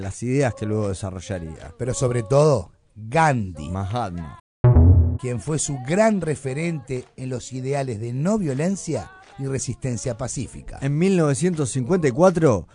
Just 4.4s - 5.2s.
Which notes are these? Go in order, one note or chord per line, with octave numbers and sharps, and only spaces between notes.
B2
E2
F#2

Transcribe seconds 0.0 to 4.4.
las ideas que luego desarrollaría. Pero sobre todo, Gandhi, Mahatma.